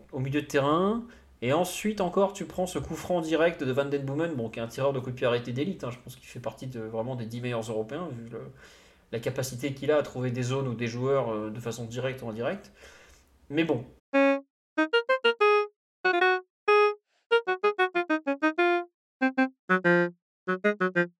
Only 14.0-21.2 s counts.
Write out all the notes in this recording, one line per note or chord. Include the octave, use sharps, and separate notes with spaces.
C#4
D#4
A#4
C5
A#4
G#4
F#4
F4
F#4
G#4
A#4
F#4
G#4
F#4
F4
D#4
C#4
D#4
F4
C4
C4
F#3
F3
F#3
G#3
F#3
F3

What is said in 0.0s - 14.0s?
au milieu de terrain. Et ensuite encore, tu prends ce coup franc direct de Van Den Boomen, bon, qui est un tireur de coup de pied arrêté d'élite. Hein, je pense qu'il fait partie de, vraiment des 10 meilleurs Européens, vu la capacité qu'il a à trouver des zones ou des joueurs de façon directe ou indirecte. Mais bon,